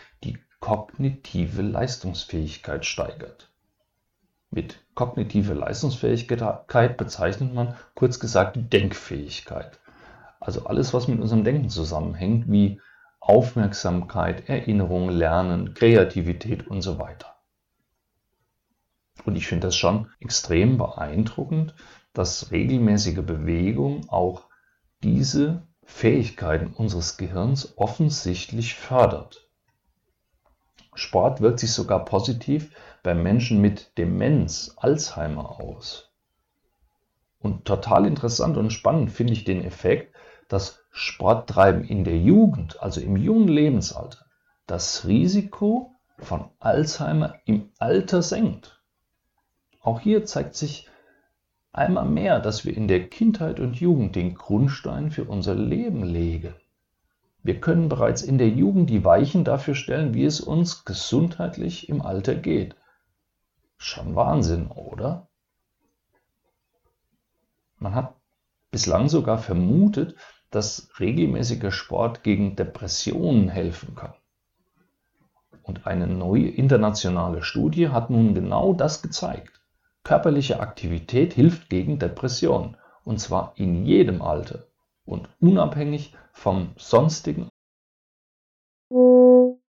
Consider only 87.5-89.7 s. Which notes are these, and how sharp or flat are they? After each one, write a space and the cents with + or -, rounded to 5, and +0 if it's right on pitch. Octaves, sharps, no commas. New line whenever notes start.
B3 +25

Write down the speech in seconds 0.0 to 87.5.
die kognitive Leistungsfähigkeit steigert. Mit kognitive Leistungsfähigkeit bezeichnet man kurz gesagt die Denkfähigkeit. Also alles, was mit unserem Denken zusammenhängt, wie Aufmerksamkeit, Erinnerung, Lernen, Kreativität und so weiter. Und ich finde das schon extrem beeindruckend, dass regelmäßige Bewegung auch diese Fähigkeiten unseres Gehirns offensichtlich fördert. Sport wirkt sich sogar positiv bei Menschen mit Demenz, Alzheimer aus. Und total interessant und spannend finde ich den Effekt, dass Sporttreiben in der Jugend, also im jungen Lebensalter, das Risiko von Alzheimer im Alter senkt. Auch hier zeigt sich einmal mehr, dass wir in der Kindheit und Jugend den Grundstein für unser Leben legen. Wir können bereits in der Jugend die Weichen dafür stellen, wie es uns gesundheitlich im Alter geht. Schon Wahnsinn, oder? Man hat bislang sogar vermutet, dass regelmäßiger Sport gegen Depressionen helfen kann. Und eine neue internationale Studie hat nun genau das gezeigt. Körperliche Aktivität hilft gegen Depression, und zwar in jedem Alter und unabhängig vom sonstigen